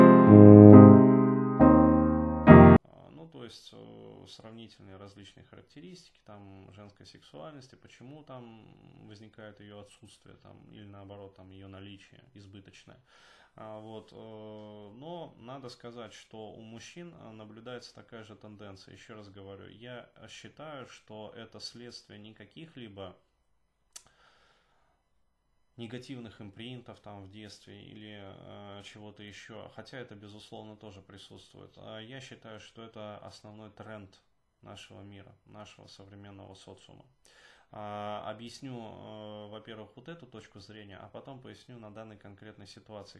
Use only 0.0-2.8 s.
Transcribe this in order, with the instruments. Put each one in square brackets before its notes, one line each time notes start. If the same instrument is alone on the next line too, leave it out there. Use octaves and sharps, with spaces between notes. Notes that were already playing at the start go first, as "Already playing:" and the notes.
Already playing: [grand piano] C3 F3 G#3 C4
[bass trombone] G#2
[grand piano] C3 G#3 C4 D#4
D#2 D#3 C4 D#4
F2 C3 D#3 A#3 D#4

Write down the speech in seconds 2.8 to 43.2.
Э, ну, то есть сравнительные различные характеристики там женской сексуальности, почему там возникает ее отсутствие там, или наоборот там ее наличие избыточное. Вот. Но надо сказать, что у мужчин наблюдается такая же тенденция. Еще раз говорю, я считаю, что это следствие не каких-либо негативных импринтов там в детстве или э, чего-то еще, хотя это безусловно тоже присутствует. А я считаю, что это основной тренд нашего мира, нашего современного социума. А, объясню, э, во-первых, вот эту точку зрения, а потом поясню на данной конкретной ситуации,